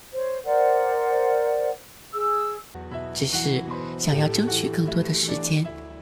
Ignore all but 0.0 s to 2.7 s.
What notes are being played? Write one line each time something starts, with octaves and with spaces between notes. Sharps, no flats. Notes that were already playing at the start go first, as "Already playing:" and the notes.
C5 C#5
A#4 C5 D5 F#5
G#4 E6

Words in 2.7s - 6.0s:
只是想要争取更多的时间，